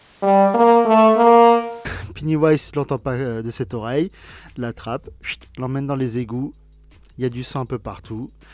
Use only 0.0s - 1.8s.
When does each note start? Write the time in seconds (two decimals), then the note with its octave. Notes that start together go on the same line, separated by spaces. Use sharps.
0.22 G3
0.54 A#3
0.85 A3
1.17 A#3